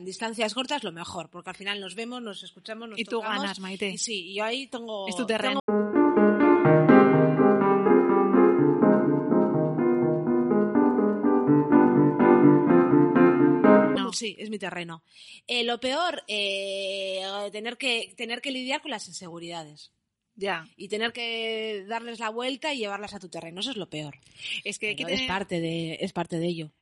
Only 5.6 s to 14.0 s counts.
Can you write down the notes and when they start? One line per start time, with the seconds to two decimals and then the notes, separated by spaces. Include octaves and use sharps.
5.68 G#3
5.93 D4 F4
6.17 G#3
6.40 D4 F4
6.65 D#3
6.89 G#3 C4 G4
7.13 D#3
7.37 G#3 C4 G4
7.61 G3
7.86 C4 F4 G#4
8.09 G3
8.33 C4 F4 G#4
8.58 D3
8.81 F3 G#3 C4 D#4
9.05 D3
9.30 F3 G#3 C4 D#4
9.54 D#3
9.78 B3 F4
10.02 D#3
10.27 B3 F4
10.50 G#3
10.75 B3 D4 G4
10.98 G#3
11.23 B3 D4 G4
11.47 D3
11.70 G3 B3 D4 F4
11.96 D3
12.19 G3 B3 D4 F4
12.43 D3
12.67 F3 C4 F4
12.91 D3
13.15 F3 C4 F4
13.40 D3
13.64 G#3 C4 D#4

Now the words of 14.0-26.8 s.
tengo sí, es mi terreno. Eh, lo peor, eh, tener que, tener que lidiar con las inseguridades. Ya. Y tener que darles la vuelta y llevarlas a tu terreno, eso es lo peor. Es que hay que Pero es tener, parte de, es parte de ello.